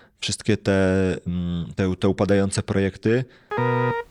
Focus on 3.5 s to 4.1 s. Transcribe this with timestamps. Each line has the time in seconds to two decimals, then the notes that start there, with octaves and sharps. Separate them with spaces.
3.51 G#4
3.57 B2 A#4